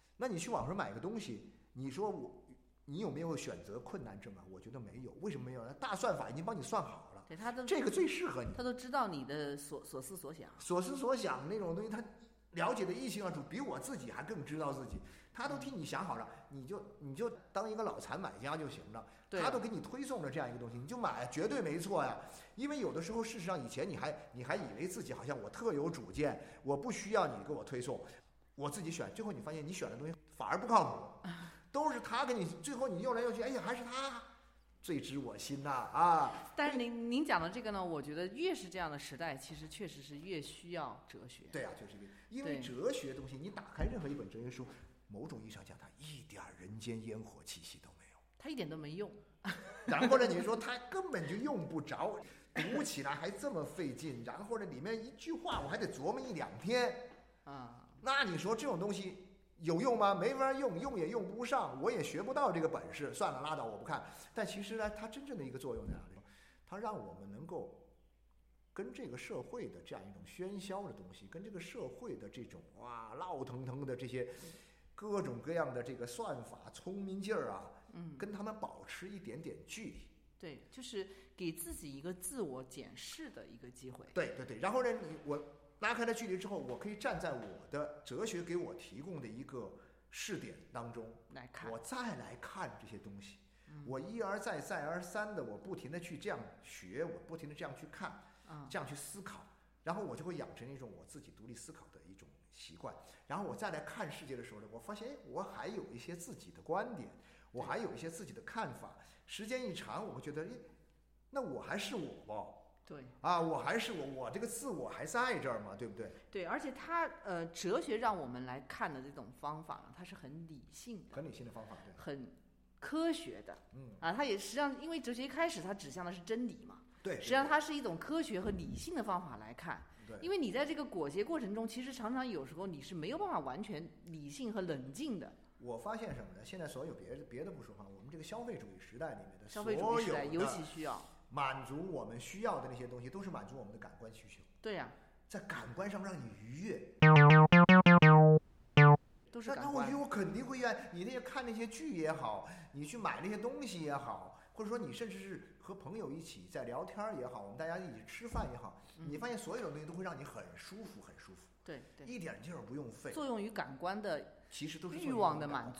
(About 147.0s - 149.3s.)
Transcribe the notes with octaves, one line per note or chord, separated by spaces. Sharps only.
D#3
D3
D#3
F3
F#3
F3
D#3
D3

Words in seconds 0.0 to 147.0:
那你去网上买个东西，你说我，你有没有选择困难症啊？我觉得没有，为什么没有呢？大算法已经帮你算好了，对，他都这个最适合你，他都知道你的所所思所想。所思所想那种东西，他了解的一清二楚，比我自己还更知道自己，他都替你想好了，你就你就当一个脑残买家就行了，对他都给你推送了这样一个东西，你就买，绝对没错呀。因为有的时候，事实上以前你还你还以为自己好像我特有主见，我不需要你给我推送，我自己选，最后你发现你选的东西反而不靠谱，都是他给你，最后你用来用去，哎呀，还是他最知我心呐啊！但是您您讲的这个呢，我觉得越是这样的时代，其实确实是越需要哲学。对啊，就是这个，因为哲学东西，你打开任何一本哲学书，某种意义上讲，它一点人间烟火气息都没有。它一点都没用。然后呢，你说它根本就用不着，读起来还这么费劲，然后呢，里面一句话我还得琢磨一两天，啊、那你说这种东西有用吗？没法用，用也用不上，我也学不到这个本事，算了，拉倒，我不看。但其实呢，它真正的一个作用在哪里？它让我们能够跟这个社会的这样一种喧嚣的东西，跟这个社会的这种哇闹腾腾的这些各种各样的这个算法、聪明劲儿啊，嗯，跟他们保持一点点距离。对，就是给自己一个自我检视的一个机会。对对对，然后呢，你我拉开了距离之后，我可以站在我的哲学给我提供的一个视点当中，来看，我再来看这些东西，我一而再再而三的，我不停的去这样学，我不停的这样去看，嗯，这样去思考，然后我就会养成一种我自己独立思考的一种习惯。然后我再来看世界的时候呢，我发现哎，我还有一些自己的观点，我还有一些自己的看法。时间一长，我会觉得，哎，那我还是我吧。对啊，我还是我，我这个自我还在这儿嘛，对不对？对，而且它呃，哲学让我们来看的这种方法呢，它是很理性的，很理性的方法，对，很科学的。嗯，啊，它也实际上，因为哲学一开始它指向的是真理嘛，对，实际上它是一种科学和理性的方法来看。对，因为你在这个裹挟过程中，其实常常有时候你是没有办法完全理性和冷静的。我发现什么呢？现在所有别的别的不说话，我们这个消费主义时代里面的消费主义时代尤其需要。满足我们需要的那些东西，都是满足我们的感官需求，对呀、在感官上让你愉悦。